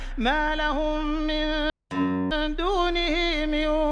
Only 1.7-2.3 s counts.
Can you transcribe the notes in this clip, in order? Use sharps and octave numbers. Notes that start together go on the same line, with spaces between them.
F#2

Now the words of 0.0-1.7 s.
ما لهم من